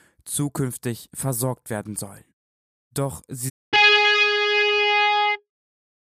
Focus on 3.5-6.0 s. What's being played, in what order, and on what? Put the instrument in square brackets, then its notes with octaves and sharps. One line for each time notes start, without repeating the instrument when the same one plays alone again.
[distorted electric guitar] G#4 G#5